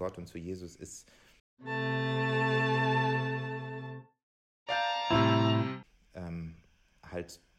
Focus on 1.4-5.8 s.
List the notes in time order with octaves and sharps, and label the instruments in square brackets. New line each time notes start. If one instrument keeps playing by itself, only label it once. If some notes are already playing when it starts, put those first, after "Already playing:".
[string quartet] C3 A3 A5
[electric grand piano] D5 F5 G6 [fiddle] A5 A#5
[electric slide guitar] A2 E4 [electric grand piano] C3 G3 C4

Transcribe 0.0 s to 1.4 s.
Gott und zu Jesus ist